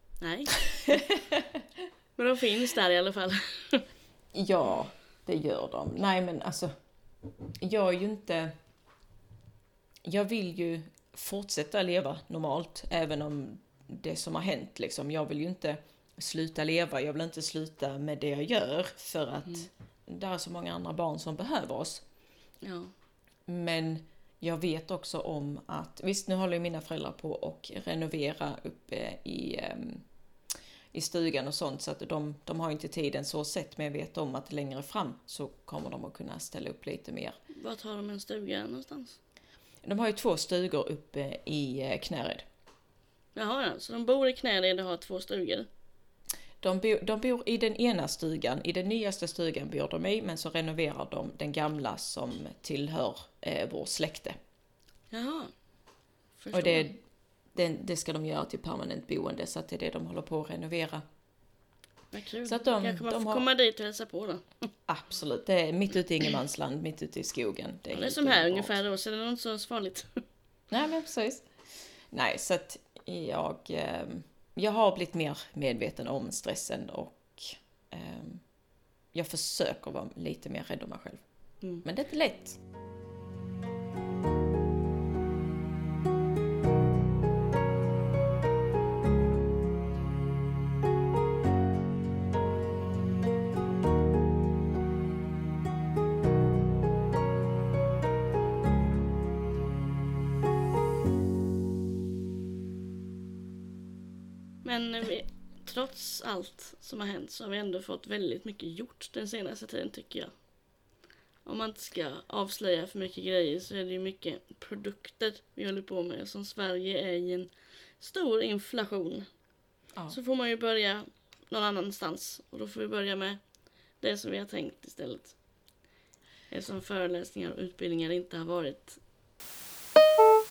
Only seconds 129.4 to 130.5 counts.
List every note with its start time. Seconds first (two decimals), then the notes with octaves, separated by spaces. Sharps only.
129.96 D#5
130.18 A4